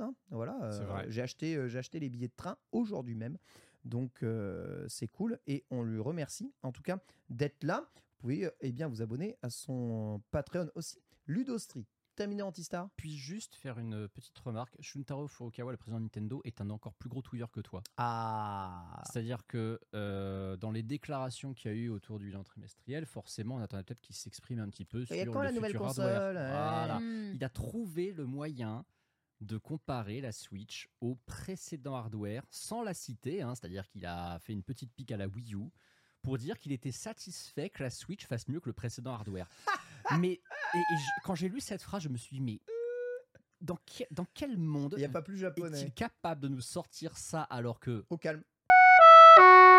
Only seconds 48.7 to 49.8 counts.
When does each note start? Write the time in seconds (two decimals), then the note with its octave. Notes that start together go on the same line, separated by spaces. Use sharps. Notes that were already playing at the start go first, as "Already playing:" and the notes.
Already playing: F#5
48.99 E5
49.38 F#4